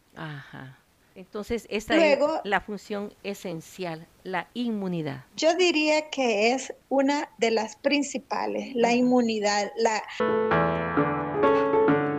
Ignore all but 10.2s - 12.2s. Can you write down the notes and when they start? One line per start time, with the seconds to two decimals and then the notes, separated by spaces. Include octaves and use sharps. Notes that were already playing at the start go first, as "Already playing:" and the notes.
Already playing: A3 B4
10.29 A4
10.51 E2
10.97 D3
11.34 G#4
11.43 C#4 A4
11.73 A4
11.88 D3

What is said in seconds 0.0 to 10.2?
Ajá. Entonces, esta es la función esencial, la inmunidad. Yo diría que es una de las principales, la inmunidad, la